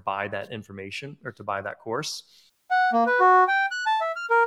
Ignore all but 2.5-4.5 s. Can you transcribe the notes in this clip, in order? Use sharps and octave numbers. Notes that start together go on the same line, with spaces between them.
F#5
A#3
B4
F#4
G5
F#6
A5
E5
F6
A#4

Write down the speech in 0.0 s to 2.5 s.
buy that information or to buy that course.